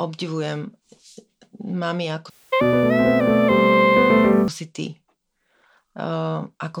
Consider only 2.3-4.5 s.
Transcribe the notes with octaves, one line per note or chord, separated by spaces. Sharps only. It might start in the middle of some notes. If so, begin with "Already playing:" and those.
C5
B2 D5
B3
A3
E5
C4
B3
D5
A3
G3 C5
B3
A3
G3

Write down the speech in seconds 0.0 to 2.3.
obdivujem mami ako